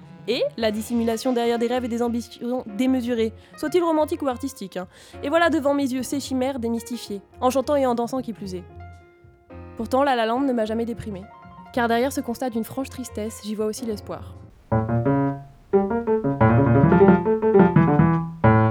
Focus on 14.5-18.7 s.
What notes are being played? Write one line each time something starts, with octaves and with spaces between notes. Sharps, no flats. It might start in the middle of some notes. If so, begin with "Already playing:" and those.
A2
A#2
C#3
G3
A#3
A3
C#3
A2
A#2
C#3
A#2
C#3
E3
F3
G3
F3
A3
A3
G3
F3
E3
D3
E3
A2